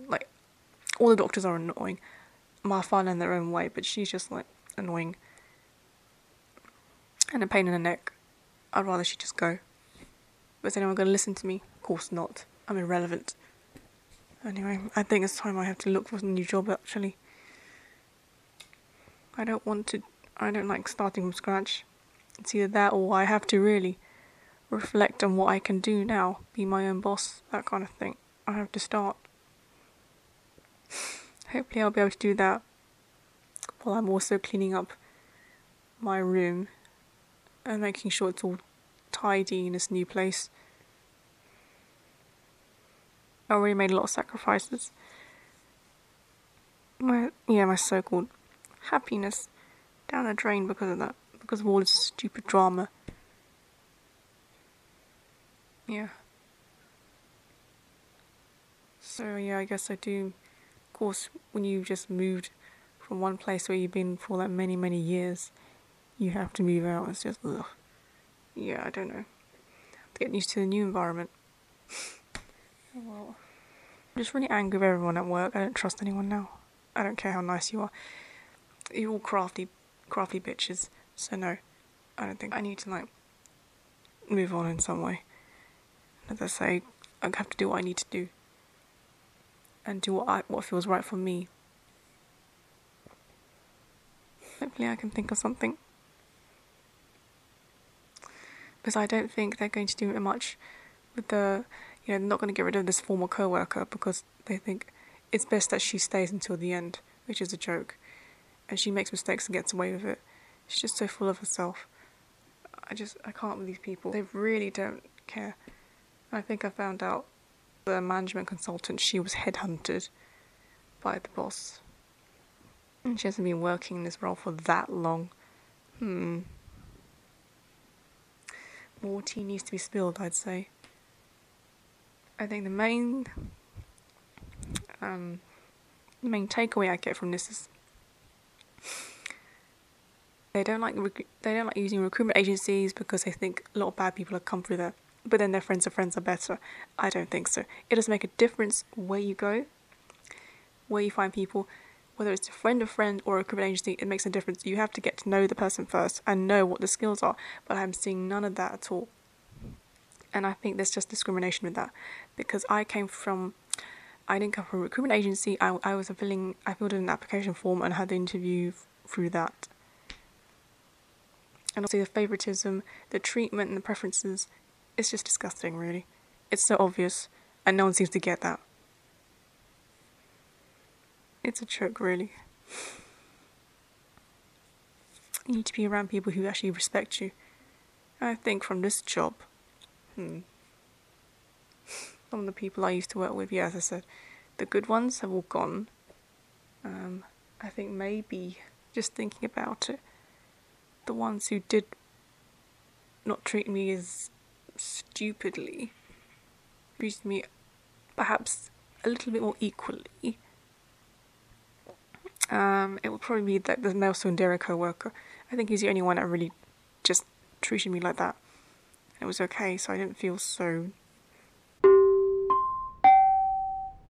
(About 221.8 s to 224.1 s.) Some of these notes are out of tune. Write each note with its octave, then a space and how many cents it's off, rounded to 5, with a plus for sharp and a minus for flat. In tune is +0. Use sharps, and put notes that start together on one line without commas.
G4 -10
C6 +0
G5 -30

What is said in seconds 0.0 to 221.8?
Like all the doctors are annoying. My fine in their own way, but she's just like annoying and a pain in the neck. I'd rather she just go. But is anyone going to listen to me? Of course not. I'm irrelevant. Anyway, I think it's time I have to look for a new job actually. I don't want to, I don't like starting from scratch. It's either that or I have to really reflect on what I can do now, be my own boss, that kind of thing. I have to start. Hopefully, I'll be able to do that while I'm also cleaning up my room and making sure it's all tidy in this new place. I already made a lot of sacrifices. My yeah, my so-called happiness down the drain because of that, because of all this stupid drama. Yeah. So yeah, I guess I do course, when you've just moved from one place where you've been for like many, many years, you have to move out. It's just, ugh. Yeah, I don't know. To get used to the new environment. Oh, well, I'm just really angry with everyone at work. I don't trust anyone now. I don't care how nice you are. You're all crafty, crafty bitches. So no, I don't think I need to like move on in some way. As I say, I have to do what I need to do and do what I, what feels right for me. Hopefully, I can think of something. because I don't think they're going to do much with the, you know, not going to get rid of this former co-worker because they think it's best that she stays until the end, which is a joke, and she makes mistakes and gets away with it. She's just so full of herself. I just I can't with these people. They really don't care. I think I found out the management consultant she was headhunted by the boss. And she hasn't been working in this role for that long. Hmm. More tea needs to be spilled, I'd say. I think the main um, the main takeaway I get from this is they don't like rec- they don't like using recruitment agencies because they think a lot of bad people have come through there. But then their friends of friends are better. I don't think so. It does make a difference where you go, where you find people, whether it's a friend of friend or a recruitment agency. It makes a difference. You have to get to know the person first and know what the skills are. But I'm seeing none of that at all. And I think there's just discrimination with that because I came from I didn't come from a recruitment agency. I, I was filling I filled in an application form and had the interview through that and also the favoritism, the treatment, and the preferences. It's just disgusting, really. It's so obvious, and no one seems to get that. It's a joke, really. You need to be around people who actually respect you. I think from this job, hmm, some of the people I used to work with, yeah, as I said, the good ones have all gone. Um, I think maybe just thinking about it, the ones who did not treat me as stupidly treated me perhaps a little bit more equally. Um, it would probably be like the Nelson Dera co-worker. I think he's the only one that really just treated me like that. It was okay, so I didn't feel so